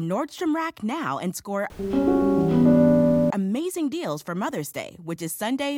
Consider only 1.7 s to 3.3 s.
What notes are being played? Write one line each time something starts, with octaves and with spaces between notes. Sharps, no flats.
G3
C#4
F#4
G3
E3
B3
D4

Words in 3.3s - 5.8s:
amazing deals for Mother's Day, which is Sunday,